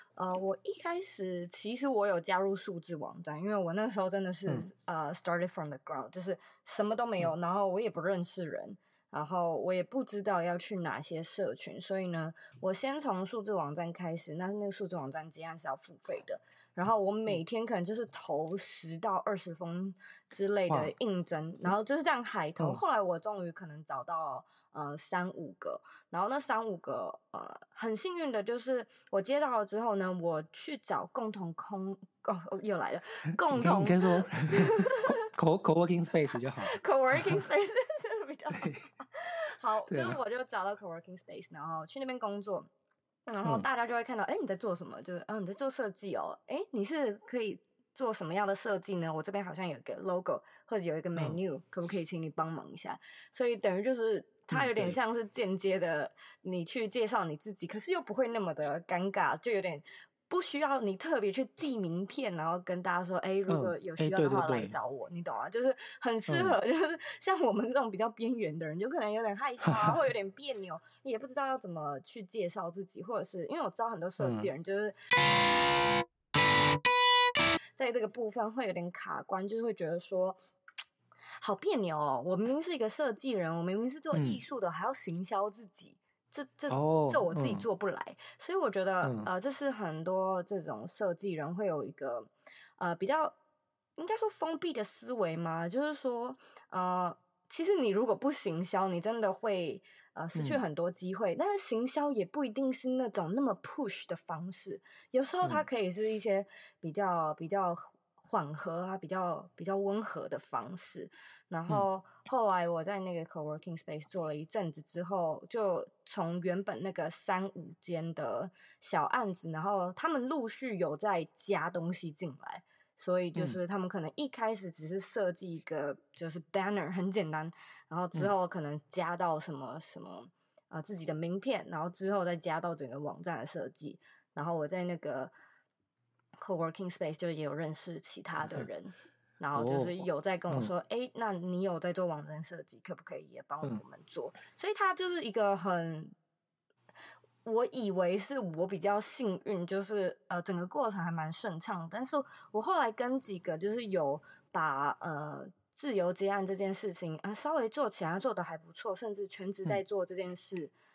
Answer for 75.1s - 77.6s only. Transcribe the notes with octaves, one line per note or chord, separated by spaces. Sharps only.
F4 B4
D3 B4
B4
E4 D5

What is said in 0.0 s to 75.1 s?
呃，我一开始其实我有加入数字网站，因为我那时候真的是、嗯、呃，started from the ground，就是什么都没有，嗯、然后我也不认识人。然后我也不知道要去哪些社群，所以呢，我先从数字网站开始。那那个数字网站接案是要付费的。然后我每天可能就是投十到二十封之类的应征，然后就是这样海投。后来我终于可能找到呃三五个，然后那三五个呃很幸运的就是我接到了之后呢，我去找共同空哦又来了共同， 你可以说 co co-working space 就好，co-working space。好，就是我就找到 co-working space，然后去那边工作，然后大家就会看到，哎、嗯，你在做什么？就是，嗯、啊，你在做设计哦，哎，你是可以做什么样的设计呢？我这边好像有一个 logo 或者有一个 menu，、嗯、可不可以请你帮忙一下？所以等于就是它有点像是间接的，你去介绍你自己，可是又不会那么的尴尬，就有点。不需要你特别去递名片，然后跟大家说，哎，如果有需要的话来找我，你懂啊？就是很适合， 就是像我们这种比较边缘的人，就可能有点害羞啊，或有点别扭，也不知道要怎么去介绍自己，或者是因为我知道很多设计人就是